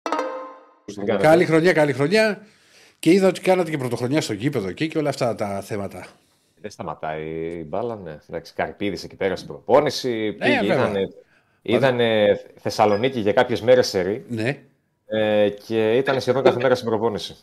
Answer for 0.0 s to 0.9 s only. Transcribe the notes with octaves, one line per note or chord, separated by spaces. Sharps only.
E4
D#4
C5